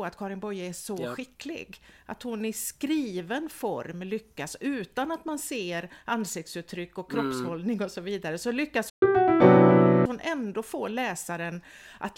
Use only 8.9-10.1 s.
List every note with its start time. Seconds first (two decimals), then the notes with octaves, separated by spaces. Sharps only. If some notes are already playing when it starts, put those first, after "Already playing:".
9.02 G4
9.15 F#4
9.28 E4
9.40 C3 F#3 B3 D4
9.54 E4
9.69 E4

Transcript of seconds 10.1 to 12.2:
hon ändå få läsaren att